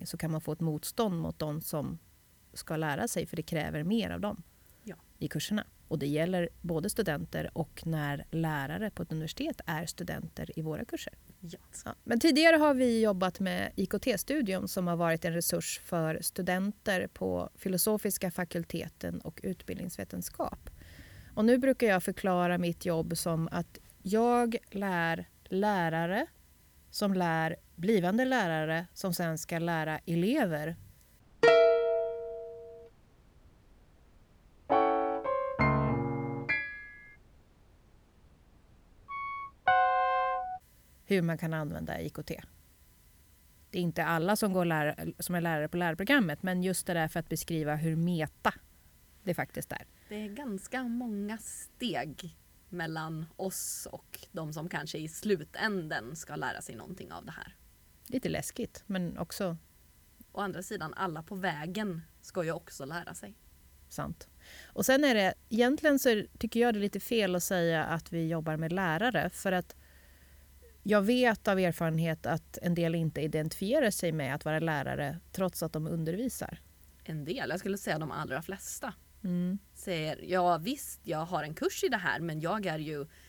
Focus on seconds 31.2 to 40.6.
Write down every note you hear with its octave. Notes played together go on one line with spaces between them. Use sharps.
A#4 E5
C#4 E4 A4 F#5 G5 C#6
C5 C#5 C6
C#2 A3 C6 C7
A#2 C#3
G#6 B6 C7 D7
C#6
C5 F#5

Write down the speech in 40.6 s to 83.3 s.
hur man kan använda IKT. Det är inte alla som, går lär, som är lärare på lärarprogrammet men just det där för att beskriva hur meta det faktiskt är. Det är ganska många steg mellan oss och de som kanske i slutänden ska lära sig någonting av det här. Lite läskigt men också Å andra sidan, alla på vägen ska ju också lära sig. Sant. Och sen är det, egentligen så är- tycker jag det är lite fel att säga att vi jobbar med lärare för att jag vet av erfarenhet att en del inte identifierar sig med att vara lärare trots att de undervisar. En del, jag skulle säga de allra flesta, Mm. säger ja visst, jag har en kurs i det här men jag är ju